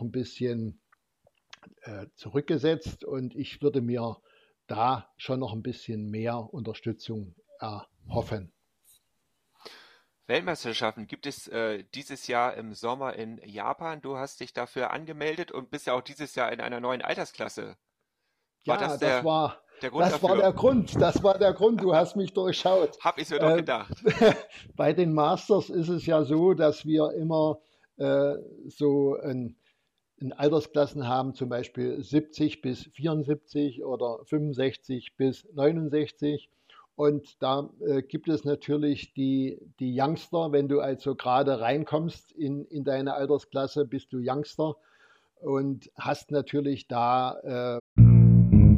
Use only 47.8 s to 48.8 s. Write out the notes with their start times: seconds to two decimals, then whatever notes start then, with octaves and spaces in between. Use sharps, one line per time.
47.98 A#1 A#2
48.53 G#1 D2 G#2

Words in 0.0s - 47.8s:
ein bisschen äh, zurückgesetzt und ich würde mir da schon noch ein bisschen mehr Unterstützung erhoffen. Weltmeisterschaften gibt es äh, dieses Jahr im Sommer in Japan. Du hast dich dafür angemeldet und bist ja auch dieses Jahr in einer neuen Altersklasse. War ja, das, der, das war der Grund das dafür? war der Grund. Das war der Grund. Du hast mich durchschaut. Hab ich mir doch äh, gedacht. Bei den Masters ist es ja so, dass wir immer äh, so ein, ein Altersklassen haben, zum Beispiel 70 bis 74 oder 65 bis 69. Und da äh, gibt es natürlich die, die Youngster, wenn du also gerade reinkommst in, in deine Altersklasse, bist du Youngster und hast natürlich da